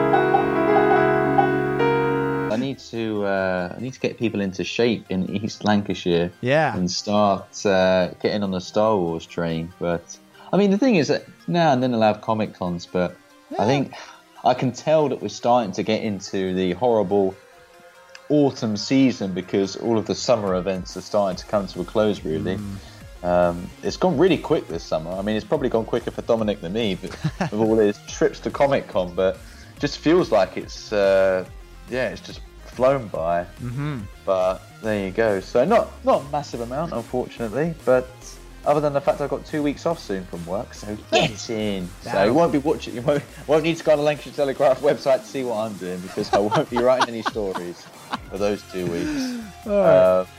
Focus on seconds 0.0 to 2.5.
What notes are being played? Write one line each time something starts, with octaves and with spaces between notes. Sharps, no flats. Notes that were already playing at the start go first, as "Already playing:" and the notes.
Already playing: C#2 C#3 E3 E4 G#4 A#4
C#2 F#4
F#4
C#2
E4
C#2 G#4
F#4
F#4
C#2 E4
C#3
F#4
C#3
C#3 A#4
C#3